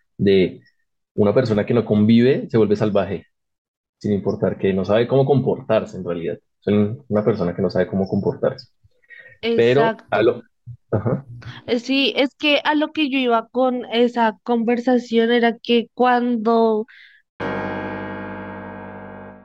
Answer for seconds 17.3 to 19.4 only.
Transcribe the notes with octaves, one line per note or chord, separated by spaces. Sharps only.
G1 F#3 C4 D#4 A#4